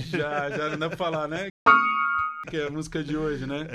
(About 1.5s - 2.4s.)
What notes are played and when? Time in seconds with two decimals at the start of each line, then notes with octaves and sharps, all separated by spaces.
1.66 C#6 D#6 F6 C#7